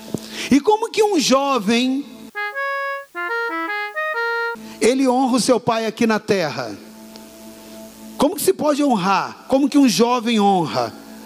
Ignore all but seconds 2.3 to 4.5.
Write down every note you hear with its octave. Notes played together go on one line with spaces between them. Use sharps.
G#4
C#5
F4
A#4
E4
G#4
D#5
A#4